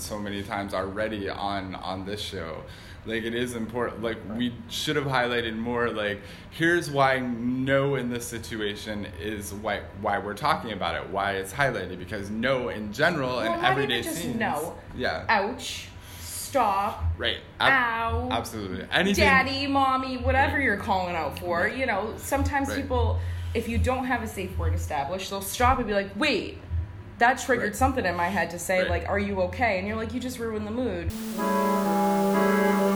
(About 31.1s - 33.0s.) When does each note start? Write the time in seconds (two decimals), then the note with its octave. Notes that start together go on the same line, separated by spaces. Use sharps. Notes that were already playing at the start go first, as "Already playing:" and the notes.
Already playing: A3
31.33 F#3
31.37 G3 A3 C#4 E4 G#4
31.84 E3
32.32 A3 C#4 E4 G#4
32.79 E3